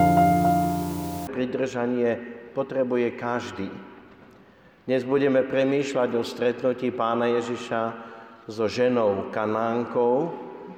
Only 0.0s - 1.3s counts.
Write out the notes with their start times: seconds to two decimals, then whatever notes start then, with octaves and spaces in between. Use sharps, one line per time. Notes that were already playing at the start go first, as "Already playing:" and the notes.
Already playing: F2 D3 F3 F5
0.17 F5
0.44 F5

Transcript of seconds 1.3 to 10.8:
pridržanie potrebuje každý. Dnes budeme premýšľať o stretnutí pána Ježiša so ženou Kanánkou